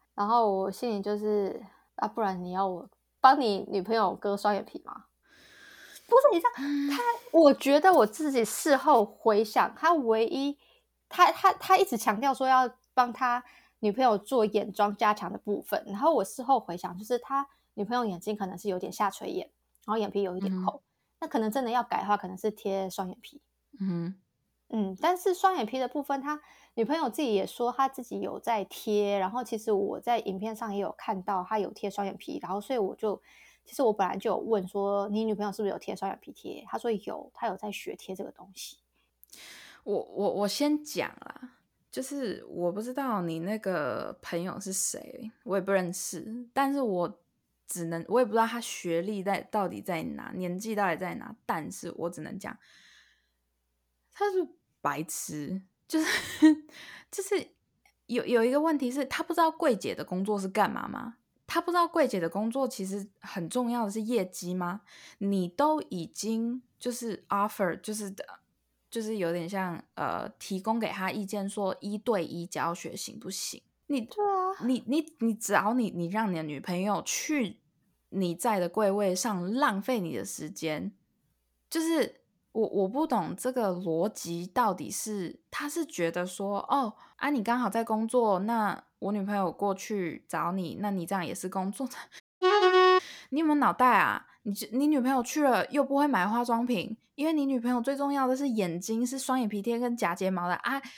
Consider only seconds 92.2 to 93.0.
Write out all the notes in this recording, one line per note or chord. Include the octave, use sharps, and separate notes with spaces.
F#4
G#4
F#4
F#4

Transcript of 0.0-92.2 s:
然后我心里就是啊，不然你要我帮你女朋友割双眼皮吗？不是你知道他，我觉得我自己事后回想，他唯一他他他一直强调说要帮他女朋友做眼妆加强的部分，然后我事后回想，就是他女朋友眼睛可能是有点下垂眼，然后眼皮有一点厚，那可能真的要改的话，可能是贴双眼皮。嗯嗯，但是双眼皮的部分，他女朋友自己也说他自己有在贴，然后其实我在影片上也有看到他有贴双眼皮，然后所以我就其实我本来就有问说你女朋友是不是有贴双眼皮贴，他说有，他有在学贴这个东西。我我我先讲啦，就是我不知道你那个朋友是谁，我也不认识，但是我只能我也不知道他学历在到底在哪，年纪到底在哪，但是我只能讲他是。白痴，就是就是有有一个问题是，他不知道柜姐的工作是干嘛吗？他不知道柜姐的工作其实很重要的是业绩吗？你都已经就是 offer，就是的，就是有点像呃，提供给他意见说一对一教学行不行？你对啊，你你你只要你你让你的女朋友去你在的柜位上浪费你的时间，就是。我我不懂这个逻辑到底是，他是觉得说，哦啊，你刚好在工作，那我女朋友过去找你，那你这样也是工作，